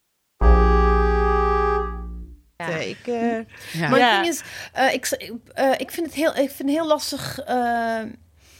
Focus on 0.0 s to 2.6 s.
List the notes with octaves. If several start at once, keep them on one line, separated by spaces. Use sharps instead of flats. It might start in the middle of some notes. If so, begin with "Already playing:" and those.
A#1 G4 G#4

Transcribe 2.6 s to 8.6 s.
Ja. Ik, eh, Ja. Maar Ja. het ding is, eh, ik, ik vind het heel, ik vind het heel lastig eh,